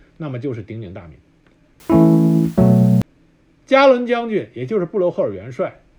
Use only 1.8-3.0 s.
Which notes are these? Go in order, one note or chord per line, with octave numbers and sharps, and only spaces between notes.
E3 A3 C#4 E4
B2 F#3 A3